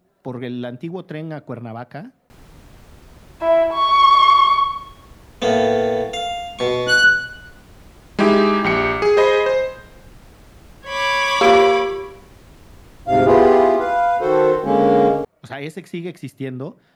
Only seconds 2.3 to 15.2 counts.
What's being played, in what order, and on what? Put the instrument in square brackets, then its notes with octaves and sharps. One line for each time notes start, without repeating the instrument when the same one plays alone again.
[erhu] E4
C#6
[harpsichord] A2 A#3 B3
F5
B2 C#6
[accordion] F#6
[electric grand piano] G#3 D#4 E4 G4
A#1 G4 C#7
G#4
G#4 C5 D#5 B5
C5
[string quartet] C#5 B5 D6
[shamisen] F3 A#3 [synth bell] G4
[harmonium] D2 G#2 C3 F5
B3 E4 F4 G4 G#4
B4 F5
D#3 F#4 A4 C5
D3 G#3 A#3 C#4